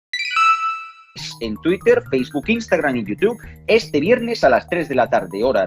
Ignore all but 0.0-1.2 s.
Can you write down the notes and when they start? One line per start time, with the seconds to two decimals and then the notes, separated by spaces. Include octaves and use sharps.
0.13 B6
0.19 D7
0.25 D#7
0.31 F#6
0.36 E6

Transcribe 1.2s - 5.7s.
en Twitter, Facebook, Instagram y YouTube este viernes a las 3 de la tarde, hora